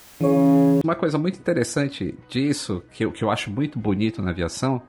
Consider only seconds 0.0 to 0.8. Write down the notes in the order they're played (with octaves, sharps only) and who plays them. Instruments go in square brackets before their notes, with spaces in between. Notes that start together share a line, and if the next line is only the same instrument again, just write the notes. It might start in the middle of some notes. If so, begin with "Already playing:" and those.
[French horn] C#3 [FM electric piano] E3 C#5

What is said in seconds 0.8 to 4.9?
Uma coisa muito interessante disso, que eu, que eu acho muito bonito na aviação, avião